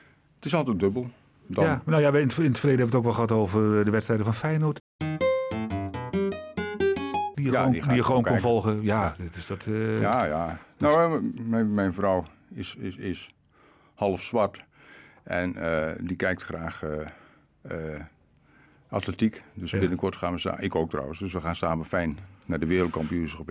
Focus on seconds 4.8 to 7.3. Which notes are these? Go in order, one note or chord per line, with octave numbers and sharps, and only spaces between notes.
D#3
C5
A2
G2
B2
G3
D#5
G#3
G4
C#4
G#5